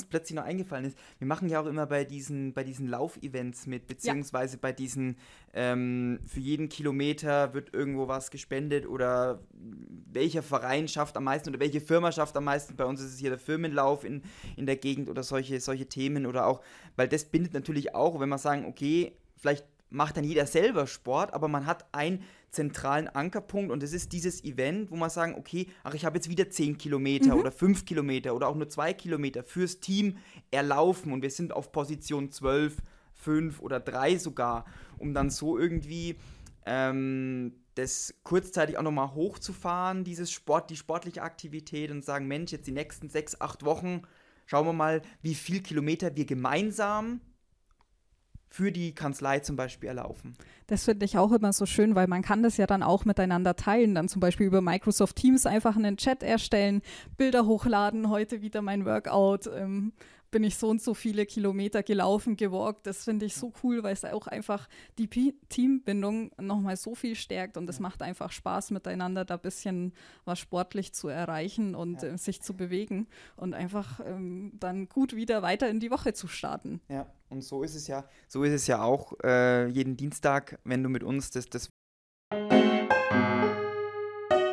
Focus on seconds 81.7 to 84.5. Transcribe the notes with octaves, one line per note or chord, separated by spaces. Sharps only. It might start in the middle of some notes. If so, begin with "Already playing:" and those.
G#3
G#3 A3 C4 F#4
C5 G#5 G6
G#2 B2
G#4
F#4 D#5